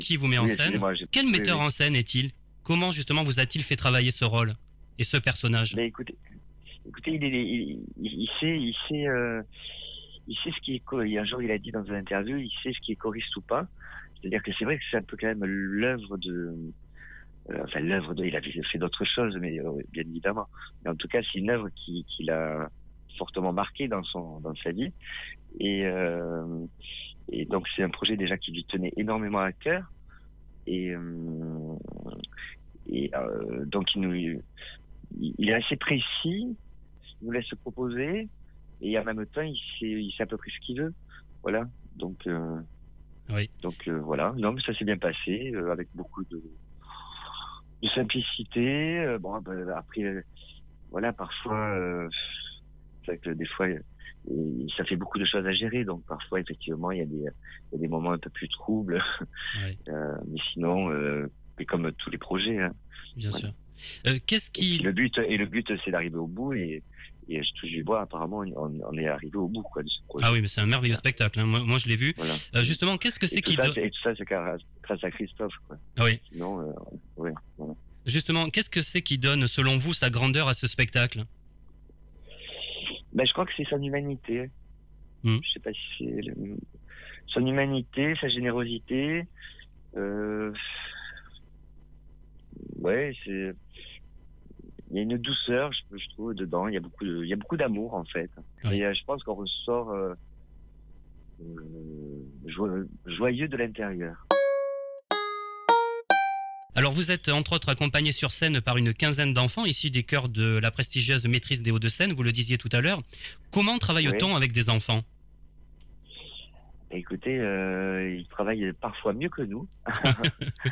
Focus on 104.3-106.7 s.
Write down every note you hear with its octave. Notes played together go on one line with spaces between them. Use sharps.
C#5
G#4
A#4
G5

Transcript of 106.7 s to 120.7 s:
Alors vous êtes entre autres accompagné sur scène par une quinzaine d'enfants issus des chœurs de la prestigieuse maîtrise des Hauts-de-Seine, vous le disiez tout à l'heure. Comment travaille-t-on avec des enfants? Écoutez, euh, ils travaillent parfois mieux que nous.